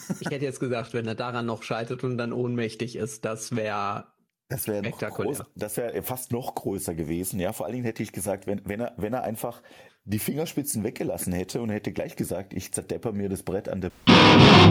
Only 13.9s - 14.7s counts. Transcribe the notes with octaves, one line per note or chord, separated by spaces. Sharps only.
B3 D#4 F#4 G4 B4
D3 F#3 G#3 A#3 B3 D#4
G2 E3 F4 F#4